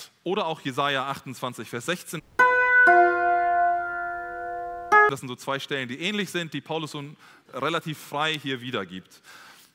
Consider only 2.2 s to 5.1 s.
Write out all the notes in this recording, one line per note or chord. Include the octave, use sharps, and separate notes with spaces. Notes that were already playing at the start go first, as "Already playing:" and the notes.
B4
F4
G#4